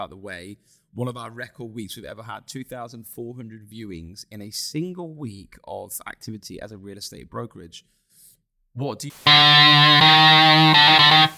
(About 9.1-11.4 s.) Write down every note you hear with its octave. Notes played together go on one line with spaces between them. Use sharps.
D3
D#3
D3
D#3
D3
D#3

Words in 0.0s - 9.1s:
of the way, one of our record weeks we've ever had 2,400 viewings in a single week of activity as a real estate brokerage. What do